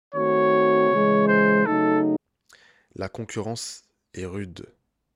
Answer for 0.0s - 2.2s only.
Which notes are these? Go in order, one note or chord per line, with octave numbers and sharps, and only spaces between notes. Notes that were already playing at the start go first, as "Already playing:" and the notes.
D#3 A3 C4 F#4 C#5
C#3 E3 G#3
C5
C#3 F#3 A3 D#4 A4